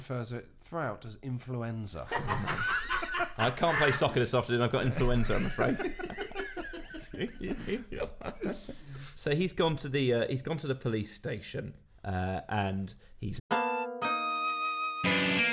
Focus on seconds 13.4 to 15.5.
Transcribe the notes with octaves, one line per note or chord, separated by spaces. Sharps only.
A#3 B3 F5 A5
A#3 D#4 D#6
F#2 E3 D4 D#5
A#3